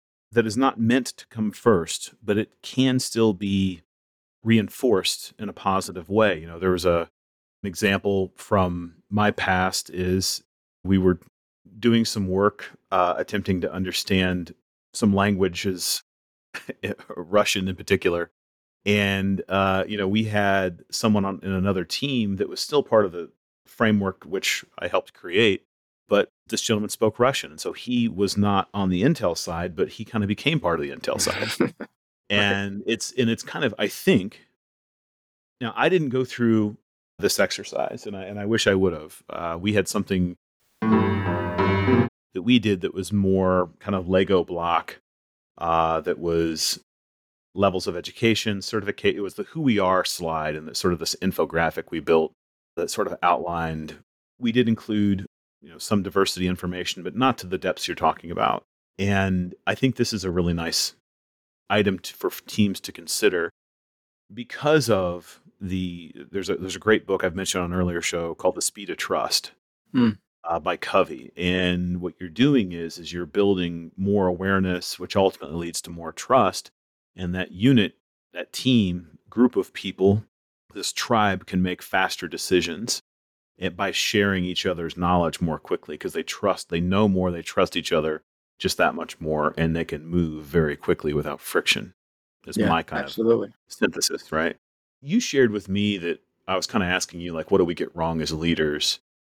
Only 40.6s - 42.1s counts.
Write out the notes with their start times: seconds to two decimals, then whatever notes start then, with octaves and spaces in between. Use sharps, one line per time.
40.82 A2
40.92 G2
41.26 F2
41.58 G2
41.87 C3
41.93 A#2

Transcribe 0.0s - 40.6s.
that is not meant to come first but it can still be reinforced in a positive way you know there was a an example from my past is we were doing some work uh, attempting to understand some languages russian in particular and uh, you know we had someone on in another team that was still part of the framework which I helped create. This gentleman spoke Russian, and so he was not on the Intel side, but he kind of became part of the Intel side. and it's and it's kind of I think now I didn't go through this exercise, and I and I wish I would have. Uh, we had something